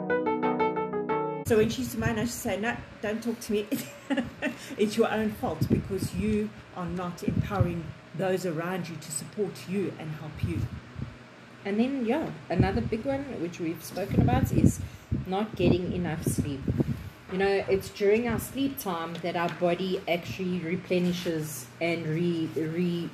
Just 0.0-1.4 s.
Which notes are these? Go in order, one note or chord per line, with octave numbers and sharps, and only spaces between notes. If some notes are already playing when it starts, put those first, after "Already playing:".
Already playing: D#3 F#3 B3 D#4
B4
A4
D#3 F#3 B3 D#4 A4
A4
A4
G#4
D#3 F#3 C#4 A4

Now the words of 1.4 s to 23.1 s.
So when she's to mine, I should say, no, don't talk to me. it's your own fault because you are not empowering those around you to support you and help you. And then, yeah, another big one which we've spoken about is not getting enough sleep. You know, it's during our sleep time that our body actually replenishes and re, re